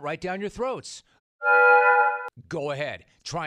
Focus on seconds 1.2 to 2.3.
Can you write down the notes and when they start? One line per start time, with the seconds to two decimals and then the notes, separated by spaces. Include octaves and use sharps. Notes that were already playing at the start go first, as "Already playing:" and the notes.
1.42 B4 D5 G#5 F6